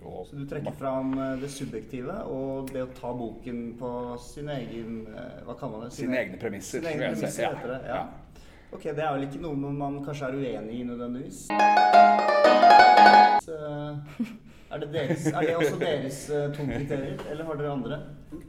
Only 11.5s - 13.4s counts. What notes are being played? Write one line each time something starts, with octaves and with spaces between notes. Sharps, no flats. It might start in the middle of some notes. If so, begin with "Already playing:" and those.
Already playing: G#3 D#4
G#5
F#5
G#3 D#4 F5
D#5
D5
G#3 B3 D#4 D#5
F5
G#5
F#5
G#3 B3 D#4 G#5
F#5
G#5